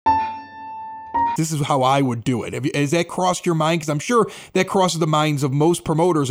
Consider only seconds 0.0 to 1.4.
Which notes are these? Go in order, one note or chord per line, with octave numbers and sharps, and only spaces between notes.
A5
A#5